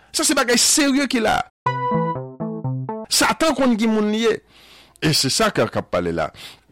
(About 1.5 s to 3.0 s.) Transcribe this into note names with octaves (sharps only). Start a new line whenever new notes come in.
C3 B4 B5
E3 A3
C3
E3 A3
C3
A3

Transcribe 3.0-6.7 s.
Satan contre qui moun lié. Et c'est ça qu'a parlé là.